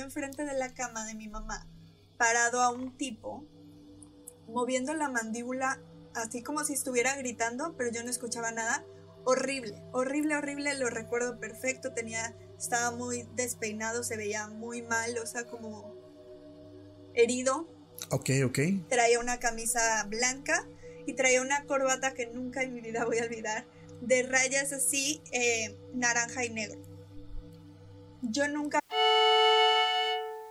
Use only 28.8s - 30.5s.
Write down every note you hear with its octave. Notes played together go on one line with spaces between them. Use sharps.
A4 F#5